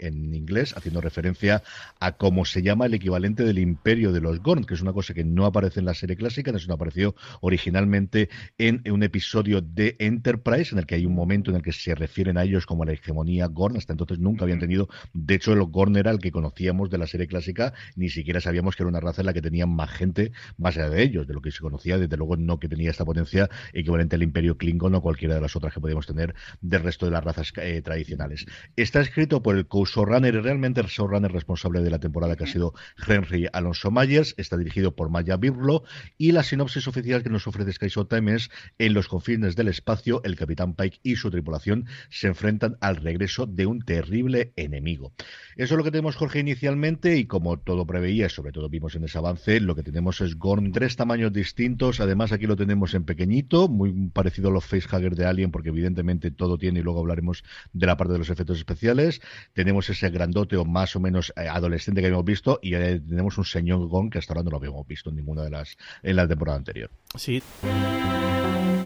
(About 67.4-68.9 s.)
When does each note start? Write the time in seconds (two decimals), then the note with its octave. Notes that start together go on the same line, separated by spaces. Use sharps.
67.63 G2 C4 E4
68.04 F#2
68.44 F#3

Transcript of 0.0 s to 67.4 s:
en inglés, haciendo referencia a cómo se llama el equivalente del imperio de los Gorn, que es una cosa que no aparece en la serie clásica, apareció originalmente en un episodio de Enterprise, en el que hay un momento en el que se refieren a ellos como la hegemonía Gorn, hasta entonces nunca habían tenido, de hecho el Gorn era el que conocíamos de la serie clásica, ni siquiera sabíamos que era una raza en la que tenían más gente más allá de ellos, de lo que se conocía, desde luego no que tenía esta potencia equivalente al imperio Klingon o cualquiera de las otras que podíamos tener del resto de las razas eh, tradicionales. Está escrito por el co-showrunner realmente el showrunner responsable de la temporada que ha sido Henry Alonso Myers, está dirigido por Maya Birlo y la sinopsis oficial que nos ofrece Sky Showtime es en los confines del espacio, el Capitán Pike y su tripulación se enfrentan al regreso de un terrible enemigo. Eso es lo que tenemos, Jorge, inicialmente, y como todo preveía, sobre todo vimos en ese avance, lo que tenemos es Gorn, tres tamaños distintos, además aquí lo tenemos en pequeñito, muy parecido a los facehuggers de Alien, porque evidentemente todo tiene, y luego hablaremos de la parte de los efectos especiales, tenemos ese grandote o más o menos eh, adolescente que habíamos visto, y tenemos un señor Gorn que hasta ahora no lo habíamos visto en ninguna de las, en la temporada anterior. Sí,